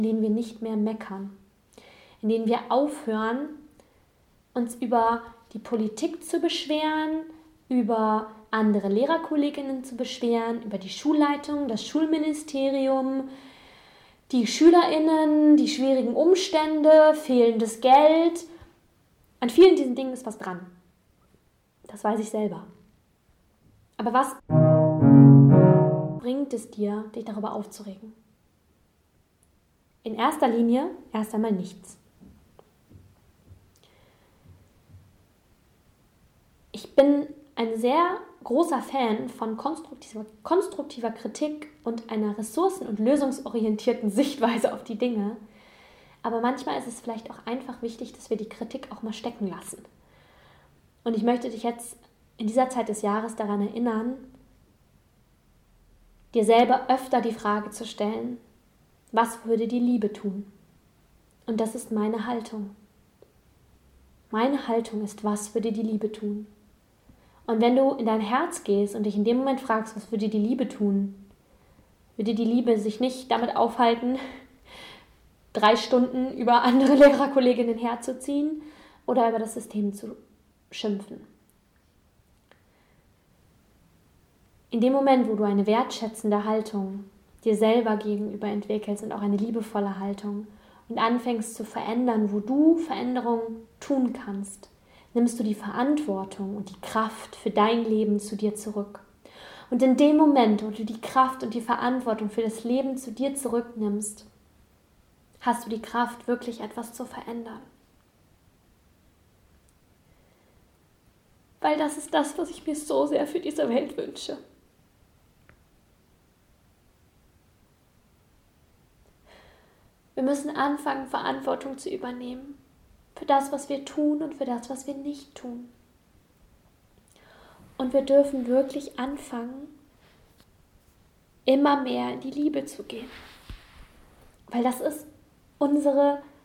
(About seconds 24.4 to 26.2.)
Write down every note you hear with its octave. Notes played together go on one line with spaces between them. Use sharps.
B2 D#3
A#2 C#3
D#3 F#3